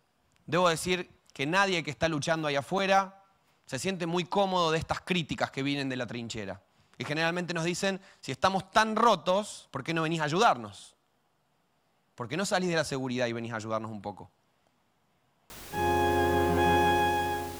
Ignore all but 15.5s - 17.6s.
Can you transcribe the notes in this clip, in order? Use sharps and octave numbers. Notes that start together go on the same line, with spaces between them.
F2 C#3 F3 G#5
G#5